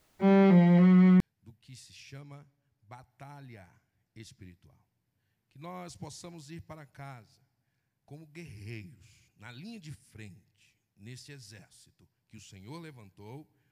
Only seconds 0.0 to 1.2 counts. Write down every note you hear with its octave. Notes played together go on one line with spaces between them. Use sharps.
G3
F3
F#3